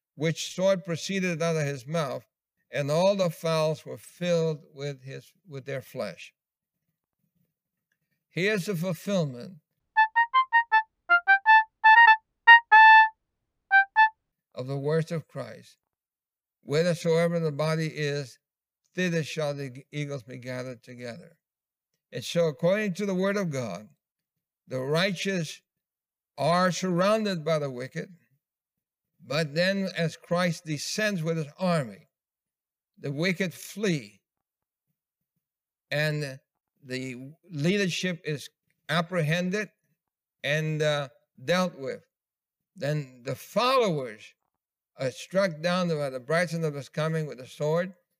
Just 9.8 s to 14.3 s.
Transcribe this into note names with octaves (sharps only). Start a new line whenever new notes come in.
A5
A#5
C6
A#5
A5
F5
G5
A5
A5
A#5
A5
A#5
A5
G5
A5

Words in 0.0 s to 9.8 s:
which sword proceeded out of his mouth, and all the fowls were filled with, his, with their flesh. Here's the fulfillment